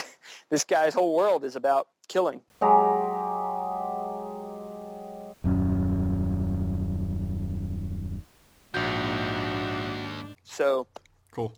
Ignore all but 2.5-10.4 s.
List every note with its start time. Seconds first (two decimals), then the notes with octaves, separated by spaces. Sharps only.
2.61 F#3 G#3 G4 A#5
5.44 D#1 F#2 C#4
8.74 A#1 D#2 G#2 D4 F#4 G6